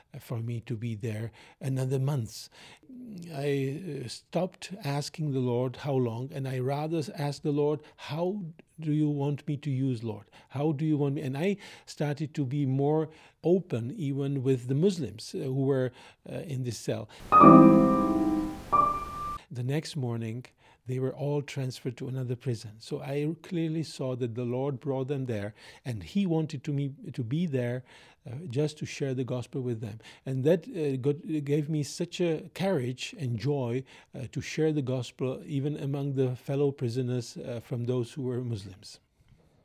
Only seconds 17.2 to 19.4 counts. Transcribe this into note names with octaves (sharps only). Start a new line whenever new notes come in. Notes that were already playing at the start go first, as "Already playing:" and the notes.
D#6
G#2 E3 G3 C4 E4 D6
D6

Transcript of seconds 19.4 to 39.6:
The next morning, they were all transferred to another prison. So I clearly saw that the Lord brought them there, and He wanted to me to be there uh, just to share the gospel with them. And that uh, got, gave me such a courage and joy uh, to share the gospel even among the fellow prisoners uh, from those who were Muslims.